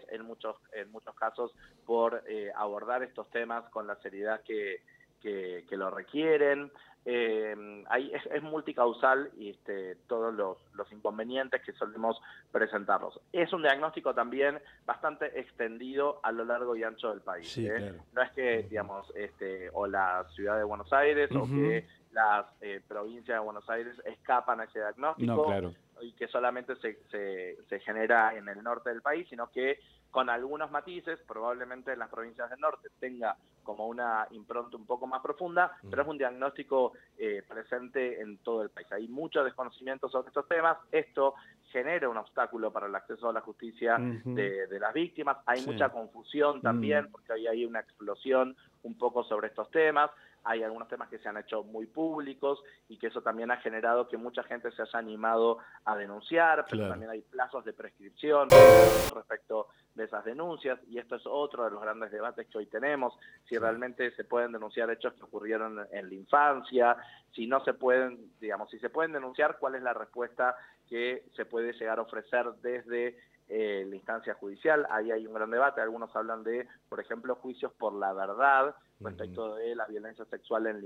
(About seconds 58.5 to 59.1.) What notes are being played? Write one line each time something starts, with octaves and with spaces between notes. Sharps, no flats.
A2 C#3 F3